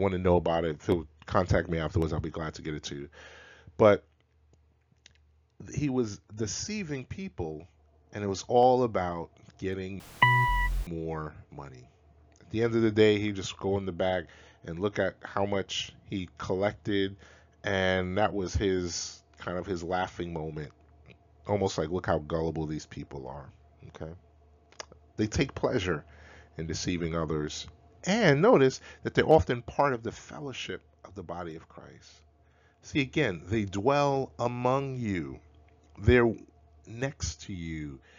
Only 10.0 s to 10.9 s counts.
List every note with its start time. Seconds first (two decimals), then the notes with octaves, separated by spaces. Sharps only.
10.23 B2 B5
10.48 F1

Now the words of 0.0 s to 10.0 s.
want to know about it, feel contact me afterwards. I'll be glad to get it to you. But he was deceiving people, and it was all about getting